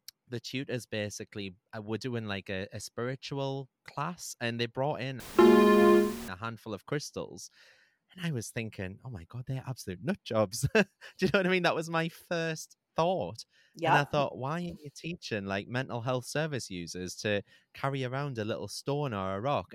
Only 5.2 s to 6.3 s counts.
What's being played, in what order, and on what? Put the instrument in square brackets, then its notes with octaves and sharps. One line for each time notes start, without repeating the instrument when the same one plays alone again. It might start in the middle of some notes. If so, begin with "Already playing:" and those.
[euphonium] G#3 [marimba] A#3 F#4 [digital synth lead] F4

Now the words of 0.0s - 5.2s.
the tutors basically uh, were doing like a, a spiritual class and they brought in